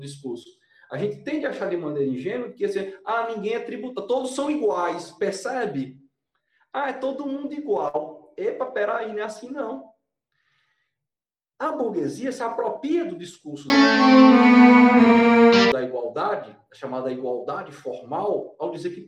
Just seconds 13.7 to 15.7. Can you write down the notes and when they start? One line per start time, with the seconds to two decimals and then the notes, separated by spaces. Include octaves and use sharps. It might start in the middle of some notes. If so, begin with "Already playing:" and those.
Already playing: A3 C#4
13.96 C4
14.29 B3
14.96 A#3
15.53 G3